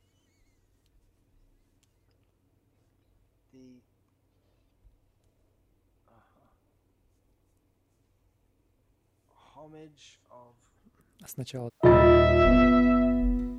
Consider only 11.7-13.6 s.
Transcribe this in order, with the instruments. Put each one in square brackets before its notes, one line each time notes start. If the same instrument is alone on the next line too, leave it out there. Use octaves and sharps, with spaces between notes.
[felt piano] D#1 D#5 A6 [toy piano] F4 [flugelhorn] E5
[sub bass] F#1 [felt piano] B3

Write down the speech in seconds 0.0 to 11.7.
the uh, Сначала